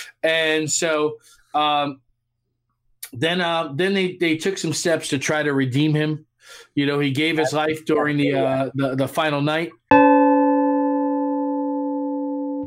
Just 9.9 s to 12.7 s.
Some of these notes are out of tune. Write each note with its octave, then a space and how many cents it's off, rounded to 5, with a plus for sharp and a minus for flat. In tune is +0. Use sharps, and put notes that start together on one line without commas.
C#4 +40 C5 -40 A5 -20